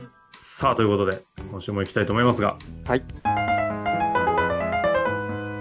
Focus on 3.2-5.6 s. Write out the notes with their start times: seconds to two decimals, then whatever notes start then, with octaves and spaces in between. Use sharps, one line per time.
3.25 G#2 G#5
3.37 F5
3.48 G#2 F5
3.58 E5
3.70 G#3
3.86 F5
3.93 E3
4.00 G#5
4.15 F2 B4
4.27 G#4
4.38 F2 B4
4.50 D5
4.60 G#3 E5
4.72 F5
4.83 E3 D5
4.95 C5
5.05 G#2 B4
5.29 G#2